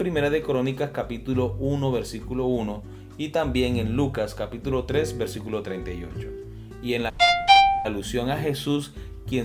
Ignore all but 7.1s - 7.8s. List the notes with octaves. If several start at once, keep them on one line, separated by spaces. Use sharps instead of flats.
F5
G5